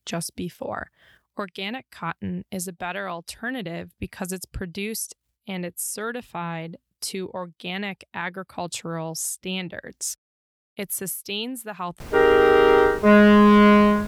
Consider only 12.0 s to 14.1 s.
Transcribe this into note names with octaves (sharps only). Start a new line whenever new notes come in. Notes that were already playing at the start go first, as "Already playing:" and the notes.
G#3 C4 D#4 G4 A#4
G#3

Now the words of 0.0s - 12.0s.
just before. Organic cotton is a better alternative because it's produced and it's certified to organic agricultural standards. It sustains the health